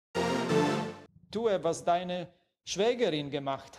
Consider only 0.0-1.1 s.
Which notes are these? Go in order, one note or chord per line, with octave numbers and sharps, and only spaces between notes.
F2 C3 F3 A#3 A#4 A#5
G2 D3 F3 A3 A4 A5